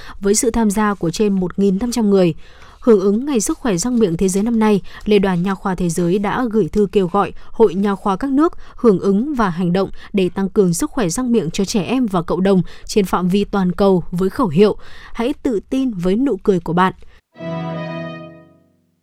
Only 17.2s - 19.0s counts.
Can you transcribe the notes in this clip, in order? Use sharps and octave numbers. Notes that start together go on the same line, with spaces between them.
F#2 C#3 E3 B3 E4 E5
D#5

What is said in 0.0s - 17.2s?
với sự tham gia của trên 1.500 người. Hưởng ứng Ngày Sức khỏe răng miệng Thế giới năm nay, Liên đoàn Nha khoa Thế giới đã gửi thư kêu gọi Hội Nha khoa các nước hưởng ứng và hành động để tăng cường sức khỏe răng miệng cho trẻ em và cộng đồng trên phạm vi toàn cầu với khẩu hiệu Hãy tự tin với nụ cười của bạn–